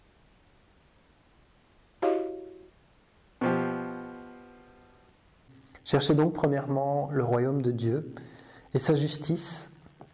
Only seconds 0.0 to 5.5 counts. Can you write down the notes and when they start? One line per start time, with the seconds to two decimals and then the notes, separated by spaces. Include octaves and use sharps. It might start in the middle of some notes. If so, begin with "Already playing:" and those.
2.02 E4 F#4 G4 C#5 D#5 F5
3.41 B2 F3 G4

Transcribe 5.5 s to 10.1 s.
Cherchez donc premièrement le royaume de Dieu et sa justice,